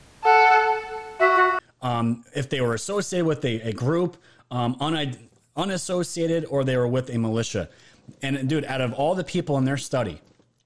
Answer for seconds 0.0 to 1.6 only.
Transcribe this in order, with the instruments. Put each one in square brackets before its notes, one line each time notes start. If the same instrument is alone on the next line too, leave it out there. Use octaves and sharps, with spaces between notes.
[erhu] A4 [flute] F#5
[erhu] F#4 [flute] E5
[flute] F#4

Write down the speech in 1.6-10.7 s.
um, if they were associated with a, a group, um, un, unassociated, or they were with a militia. And dude, out of all the people in their study,